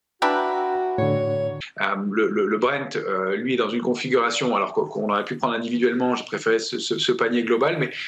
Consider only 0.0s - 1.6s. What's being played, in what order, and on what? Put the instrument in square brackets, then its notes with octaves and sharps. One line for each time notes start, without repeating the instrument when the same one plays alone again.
[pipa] D4 E4 B4 [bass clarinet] F#4 [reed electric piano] G5 A#5 B5
[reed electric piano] A2 D3 [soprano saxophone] C#5